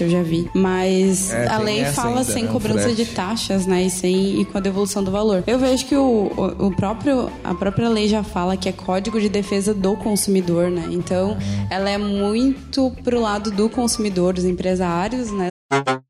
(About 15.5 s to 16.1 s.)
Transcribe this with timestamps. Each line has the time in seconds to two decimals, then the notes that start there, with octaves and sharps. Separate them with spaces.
15.72 C#3
15.87 C3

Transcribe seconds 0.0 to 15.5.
eu já vi. Mas É, a lei fala ainda, sem né, cobrança frete. de taxas, né? E, sem, e com a devolução do valor. Eu vejo que o, o, o próprio, a própria lei já fala que é código de defesa do consumidor, né? Então, ela é muito pro lado do consumidor, dos empresários, né?